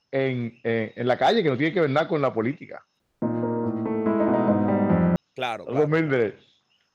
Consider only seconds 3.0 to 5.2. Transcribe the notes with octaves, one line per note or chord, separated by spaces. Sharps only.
A#2 D#4
A#3
A2
A3
G#3 E4
D#4
B2
D#4
G#2 D#4
G3
F2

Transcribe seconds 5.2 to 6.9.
Claro.